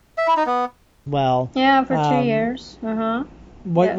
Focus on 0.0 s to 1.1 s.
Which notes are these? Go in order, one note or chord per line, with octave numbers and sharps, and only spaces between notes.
E5
E4
D#4
B3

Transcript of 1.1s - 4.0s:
well. Yeah, for two um, years. Uh huh. What Yes.